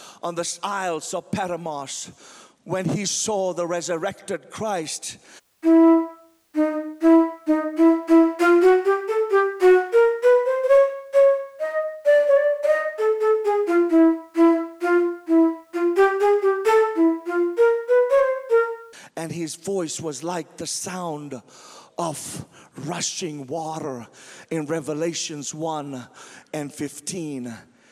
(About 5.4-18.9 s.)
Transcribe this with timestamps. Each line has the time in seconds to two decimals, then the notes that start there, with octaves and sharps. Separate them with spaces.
5.64 E4
6.55 D#4
7.02 E4
7.47 D#4
7.77 E4
8.08 E4
8.40 F4
8.62 F#4
8.85 G4
9.08 A4
9.31 G4
9.61 F#4
9.93 A#4
10.23 B4
10.46 C5
10.64 C5
10.69 C#5
11.14 C#5
11.60 D#5
12.06 D5
12.28 C#5
12.36 D5
12.63 D5
12.67 D#5
12.98 A4
13.21 A4
13.45 G#4
13.67 F4
13.90 E4
14.36 E4
14.82 F4
15.28 E4
15.74 F4
15.97 G4
16.20 G#4
16.42 G4
16.66 A4
16.96 E4
17.26 F4
17.57 A#4
17.89 B4
18.10 C#5
18.19 C5
18.50 A#4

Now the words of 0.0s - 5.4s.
on the Isles of Patmos when he saw the resurrected Christ,